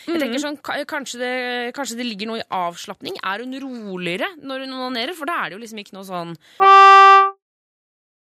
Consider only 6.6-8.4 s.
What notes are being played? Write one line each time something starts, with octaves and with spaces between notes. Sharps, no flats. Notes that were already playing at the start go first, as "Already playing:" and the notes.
G4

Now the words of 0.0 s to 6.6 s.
Jeg Mhm. tenker sånn, kanskje det, kanskje det ligger noe i avslapning. Er hun roligere når hun onanerer? For da er det jo liksom ikke noe sånn